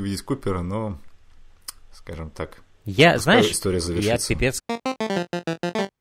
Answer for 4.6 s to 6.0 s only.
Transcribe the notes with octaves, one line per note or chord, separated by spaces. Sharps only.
A#3
C4
A3
G3
F3
F3
E3
F3
A3
G3